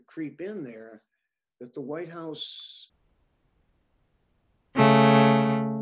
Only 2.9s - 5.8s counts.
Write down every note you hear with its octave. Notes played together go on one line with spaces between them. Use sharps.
C#3 A3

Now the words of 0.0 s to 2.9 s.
creep in there that the White House